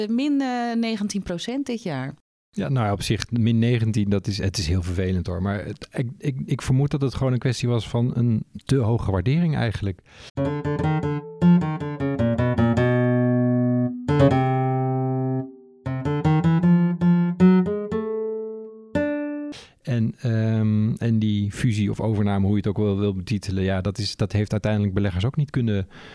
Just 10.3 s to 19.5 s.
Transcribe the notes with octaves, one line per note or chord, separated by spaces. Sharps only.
C#3
D3
D3
D3
D#3
D3
F3
D#3
D3
C#3
A#2
B2
A#2
B2
D3
C#3
C3
C3
D3
D#3
E3
F3
F3
F#3
G#3
A3
D4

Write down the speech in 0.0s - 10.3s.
Uh, min uh, 19% dit jaar. Ja, nou op zich, min 19, dat is, het is heel vervelend hoor. Maar ik, ik, ik vermoed dat het gewoon een kwestie was van een te hoge waardering eigenlijk.